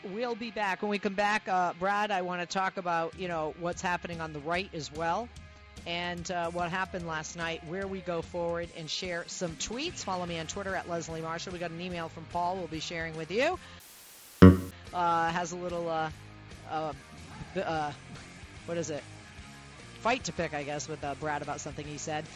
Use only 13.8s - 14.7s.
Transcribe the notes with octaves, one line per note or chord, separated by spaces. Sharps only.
F#2